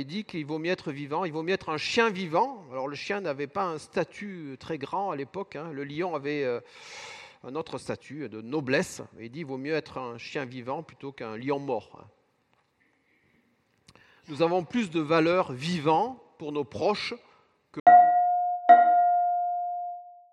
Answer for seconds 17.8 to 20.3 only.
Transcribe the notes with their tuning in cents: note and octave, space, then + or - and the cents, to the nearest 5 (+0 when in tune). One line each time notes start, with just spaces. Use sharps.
F5 +35
F5 +20